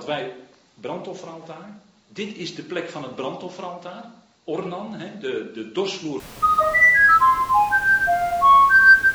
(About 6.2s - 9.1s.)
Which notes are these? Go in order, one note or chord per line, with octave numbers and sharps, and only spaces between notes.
D#6
D#5
B6
G#6
E6
C6
G#5
G6
F5
C#6
G6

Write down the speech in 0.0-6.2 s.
wij brandofferaltaar, dit is de plek van het brandofferaltaar, Ornan, hè, de, de dorsvloer